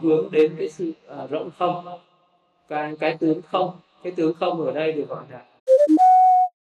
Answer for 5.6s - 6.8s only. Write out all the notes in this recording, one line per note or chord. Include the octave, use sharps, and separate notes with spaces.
C5
D5
D#4
F#5